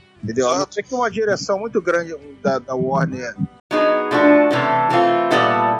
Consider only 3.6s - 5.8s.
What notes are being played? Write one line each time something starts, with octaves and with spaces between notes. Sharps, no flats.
F#3 B3 D#4 G#4
F3 A3 D4 F#4
C3 E3 A3 C#4
E3 A3 C4 F4
A#2 G3 B3 E4 A4